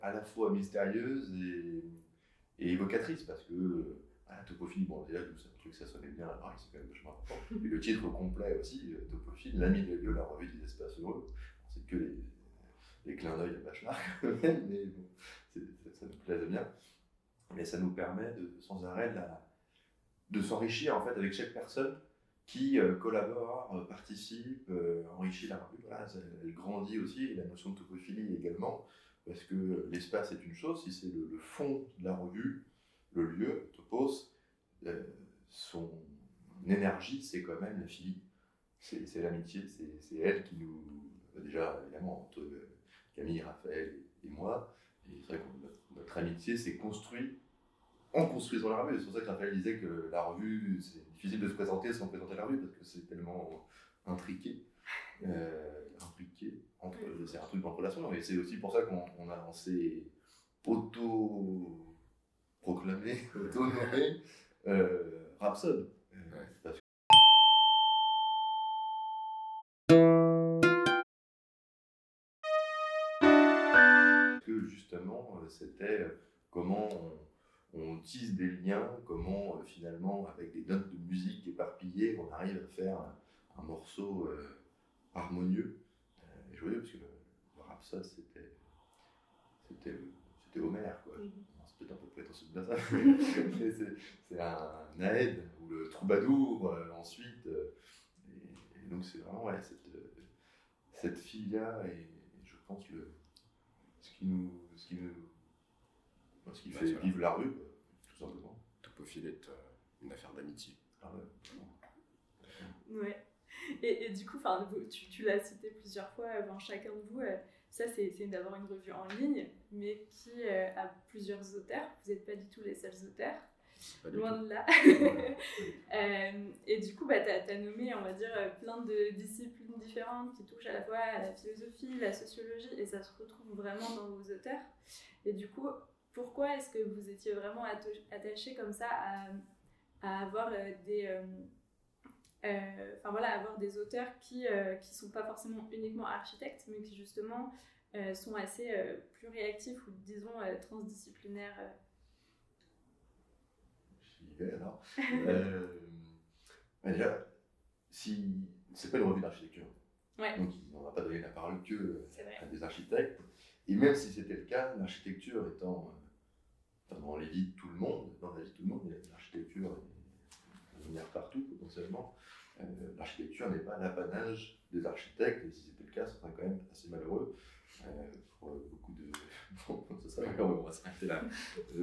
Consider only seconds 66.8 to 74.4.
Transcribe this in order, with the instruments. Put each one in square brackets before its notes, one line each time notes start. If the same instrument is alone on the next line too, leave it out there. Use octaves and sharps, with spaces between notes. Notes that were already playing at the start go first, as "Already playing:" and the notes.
[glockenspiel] A5 G7
[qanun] E3
F4
G5
[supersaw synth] D#5
[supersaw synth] D4 A5 [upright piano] E4 F#4 D#5
[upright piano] B3 [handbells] F#6 G6 A6